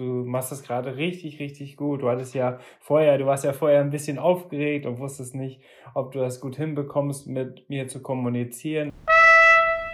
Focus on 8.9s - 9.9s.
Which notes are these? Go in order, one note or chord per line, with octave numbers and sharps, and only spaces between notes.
E5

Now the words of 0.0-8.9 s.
Du machst das gerade richtig, richtig gut. Du hattest ja vorher, du warst ja vorher ein bisschen aufgeregt und wusstest nicht, ob du das gut hinbekommst, mit mir zu kommunizieren.